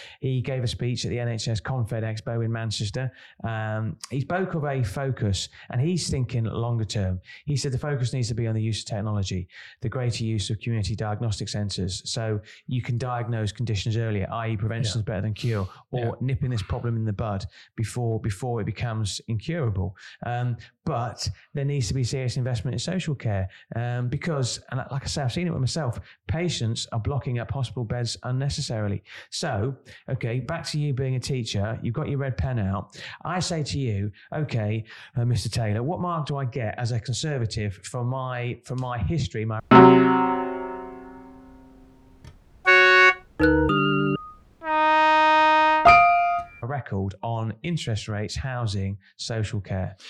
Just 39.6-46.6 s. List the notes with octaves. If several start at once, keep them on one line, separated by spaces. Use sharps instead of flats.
C3 F#3
F#4 C#5
D2 D#4 A#4 B4 F#6
D3 G3 D#6 F6
D#4
F5 D#6 D7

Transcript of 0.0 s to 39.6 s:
he gave a speech at the NHS Confed Expo in Manchester. Um, he spoke of a focus and he's thinking longer term. He said the focus needs to be on the use of technology, the greater use of community diagnostic centres. So you can diagnose conditions earlier, i.e., prevention is better than cure, or Yeah. nipping this problem in the bud before before it becomes incurable. Um, but there needs to be serious investment in social care um, because, and like I say, I've seen it with myself. Patients are blocking up hospital beds unnecessarily. So, okay, back to you being a teacher. You've got your red pen out. I say to you, okay, uh, Mr. Taylor, what mark do I get as a conservative for my for my history, my